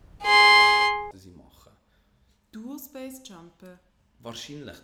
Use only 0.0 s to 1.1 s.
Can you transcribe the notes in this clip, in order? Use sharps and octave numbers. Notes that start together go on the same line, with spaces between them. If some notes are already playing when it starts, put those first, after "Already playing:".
G#4 C6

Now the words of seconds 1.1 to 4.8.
das ich mache. Durch Space Jumpen? Wahrscheinlich